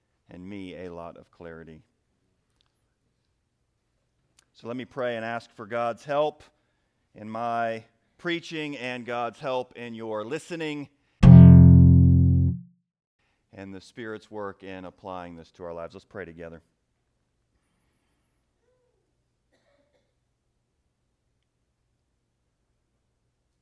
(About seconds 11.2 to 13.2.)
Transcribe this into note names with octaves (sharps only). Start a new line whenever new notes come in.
F2 C3